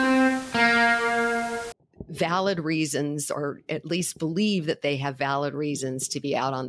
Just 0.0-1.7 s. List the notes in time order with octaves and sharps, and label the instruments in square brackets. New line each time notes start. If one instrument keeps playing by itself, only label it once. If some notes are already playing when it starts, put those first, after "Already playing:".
Already playing: [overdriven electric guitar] C4
A#3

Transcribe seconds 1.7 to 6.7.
valid reasons or at least believe that they have valid reasons to be out on